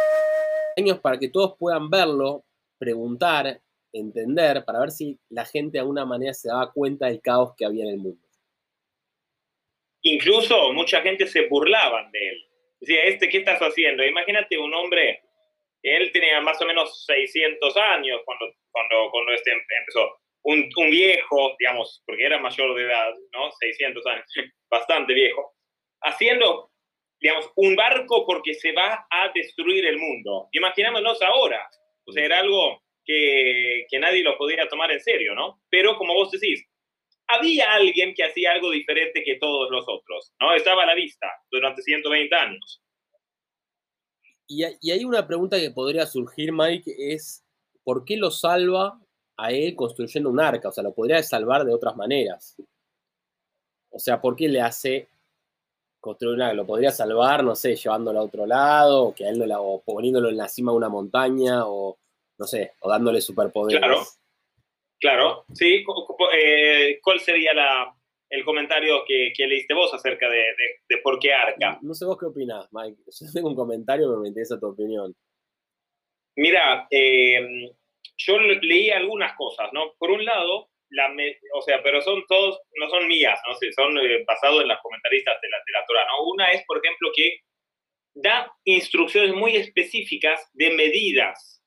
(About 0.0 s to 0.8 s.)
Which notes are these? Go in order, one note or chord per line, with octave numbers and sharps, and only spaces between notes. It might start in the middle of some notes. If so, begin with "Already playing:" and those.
Already playing: D#5